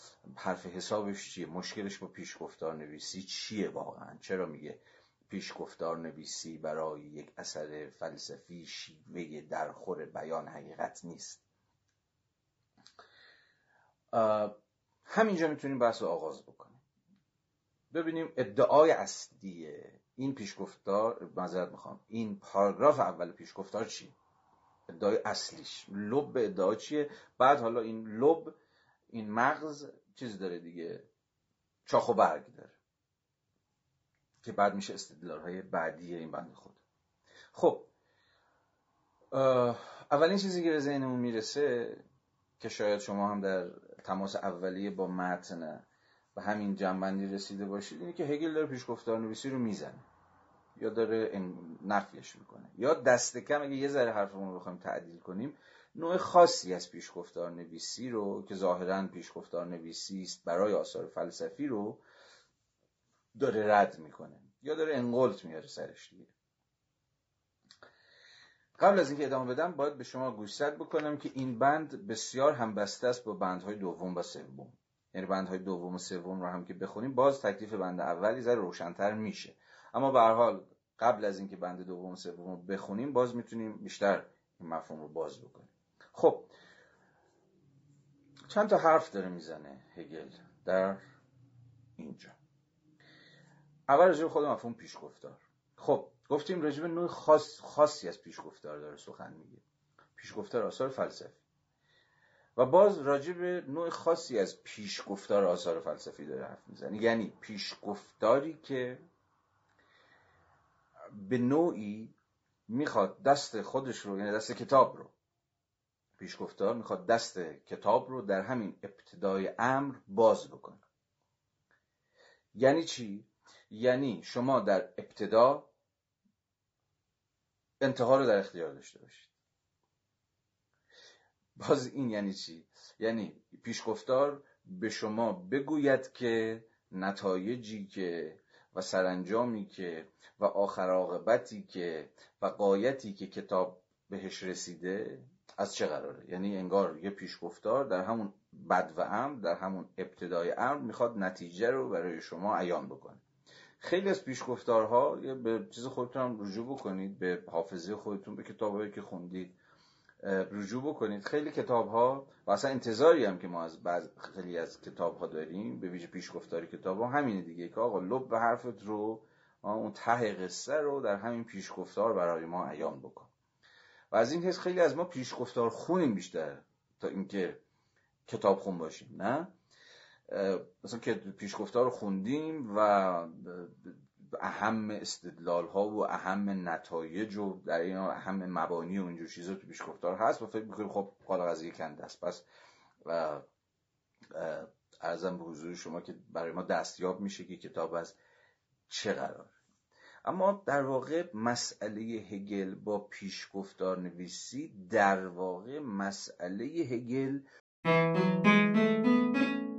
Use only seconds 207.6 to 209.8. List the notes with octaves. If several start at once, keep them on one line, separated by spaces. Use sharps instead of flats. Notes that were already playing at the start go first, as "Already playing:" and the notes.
E3
F#3
G#3
A3
B3
C#4